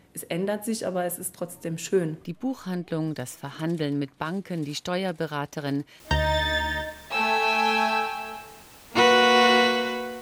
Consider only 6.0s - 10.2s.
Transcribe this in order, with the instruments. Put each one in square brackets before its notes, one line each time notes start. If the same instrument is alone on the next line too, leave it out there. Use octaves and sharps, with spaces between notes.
[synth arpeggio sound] D2 A#5 G6 [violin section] D#4 A6
[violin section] A3 G5 G#5 E6
[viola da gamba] A#3 F#4 B4